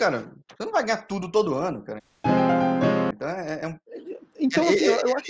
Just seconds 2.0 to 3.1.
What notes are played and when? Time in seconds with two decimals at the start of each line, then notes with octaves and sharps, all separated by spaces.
2.24 C3 F3 G#3 C4 G#5
2.37 G5
2.49 F5
2.60 G5
2.81 C3 F3 G#3 C4 C#5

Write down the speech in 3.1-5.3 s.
Então é, é um. Então, assim, ele, eu acho...